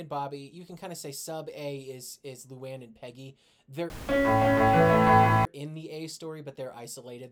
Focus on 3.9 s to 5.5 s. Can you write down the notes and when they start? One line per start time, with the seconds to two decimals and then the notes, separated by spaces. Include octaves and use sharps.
4.09 C#4
4.25 A2
4.42 C#4
4.57 A2
4.73 E3
4.90 A3
5.07 A2
5.23 A2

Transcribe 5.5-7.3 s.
in the A story, but they're isolated